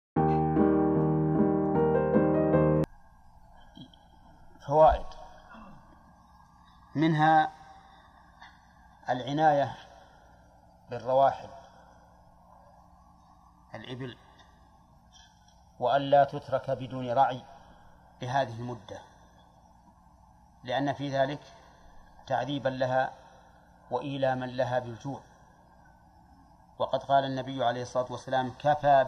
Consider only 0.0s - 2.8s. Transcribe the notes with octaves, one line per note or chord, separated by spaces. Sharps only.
D#2 G4
D#3 G3
D#2
D#3 G3
D#2 A#4
C5
D#3 G3 C5
D#5
D#2 C5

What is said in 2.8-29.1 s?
فوائد. منها العناية بالرواحل الإبل. وألا تترك بدون رعي لهذه المدة لأن في ذلك تعذيبا لها وإيلاما لها بالجوع. وقد قال النبي عليه الصلاة والسلام كفى